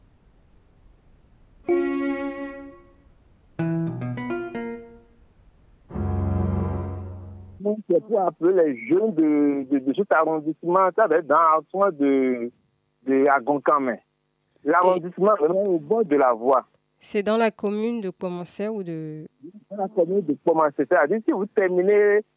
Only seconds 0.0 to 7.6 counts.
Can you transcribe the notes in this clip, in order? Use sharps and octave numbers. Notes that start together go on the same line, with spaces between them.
C#4 F4
E3
B1
B2
B3
F4
A#3
C#2 F#2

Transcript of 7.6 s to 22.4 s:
monde, c'est pour appeler les jeunes de, de, de cet arrondissement, ça va être dans l'arrondissement de, de Agoncamin. L'arrondissement vraiment au bord de la voie. C'est dans la commune de Commencer ou de... Dans la commune de Commencer. C'est-à-dire, si vous terminez